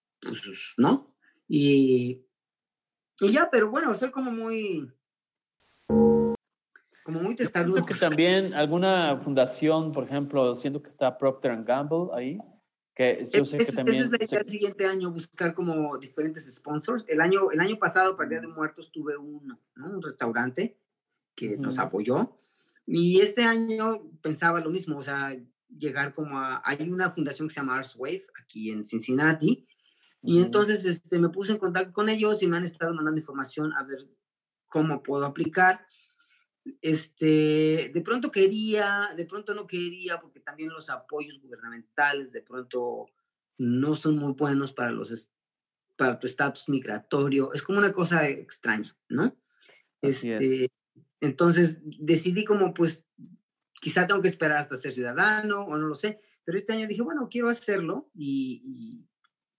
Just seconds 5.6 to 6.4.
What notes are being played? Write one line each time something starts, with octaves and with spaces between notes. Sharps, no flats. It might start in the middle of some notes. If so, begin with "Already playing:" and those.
D2 A#4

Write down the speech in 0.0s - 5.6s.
pues, ¿no? Y, y ya, pero bueno, soy como muy,